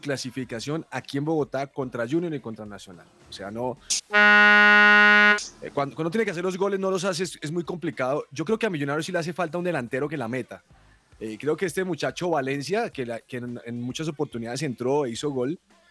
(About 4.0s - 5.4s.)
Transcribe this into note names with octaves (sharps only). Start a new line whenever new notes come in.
G#3